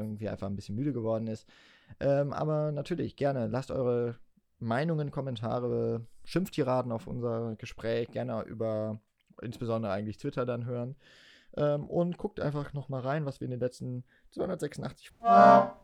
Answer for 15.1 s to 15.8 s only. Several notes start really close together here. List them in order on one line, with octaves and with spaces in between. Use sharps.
A#3 G3 G#3 C3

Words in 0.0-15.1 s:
irgendwie einfach ein bisschen müde geworden ist. Ähm, aber natürlich, gerne, lasst eure Meinungen, Kommentare, Schimpftiraden auf unser Gespräch gerne über insbesondere eigentlich Twitter dann hören. Ähm, und guckt einfach nochmal rein, was wir in den letzten 286